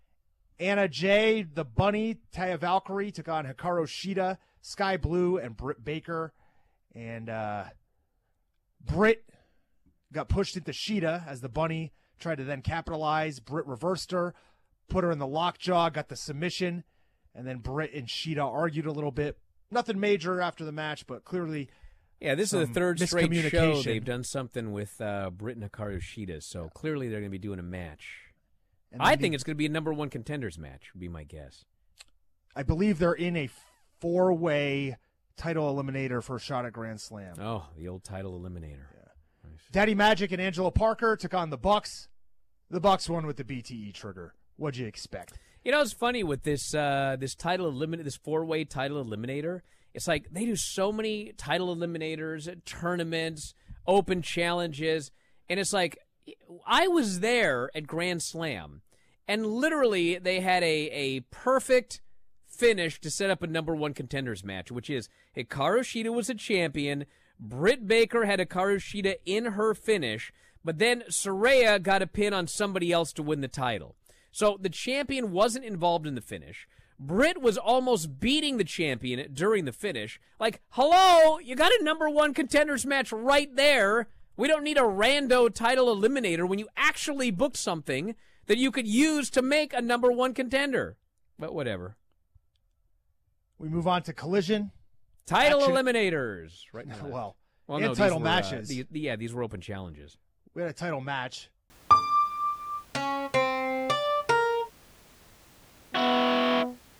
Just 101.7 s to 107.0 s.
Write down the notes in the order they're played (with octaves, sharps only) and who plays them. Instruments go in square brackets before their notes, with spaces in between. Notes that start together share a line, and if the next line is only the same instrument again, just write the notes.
[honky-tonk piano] D6
[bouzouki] C#4
C4
D5
A#4
[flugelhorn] B3 [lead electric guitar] E4 F#4